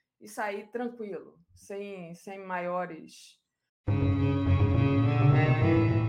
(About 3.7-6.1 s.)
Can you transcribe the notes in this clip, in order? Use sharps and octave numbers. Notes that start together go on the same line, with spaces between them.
G#2 C#3
G2
C#3
F#2 C#3
G#2
A#2 C#3
D3
C#3
C3 D#3
B2
G#2 E3
A2
A#2